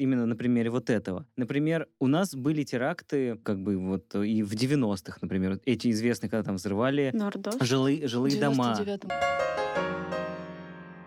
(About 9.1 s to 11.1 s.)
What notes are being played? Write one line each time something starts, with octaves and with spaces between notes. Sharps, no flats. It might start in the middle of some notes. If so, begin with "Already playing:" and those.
Already playing: D#2 C4 C#5 F5
C#5 F5
C5 D#5
G#4 C5
F2 D#3 F#3 C4 A#4 C#5
C5 D#5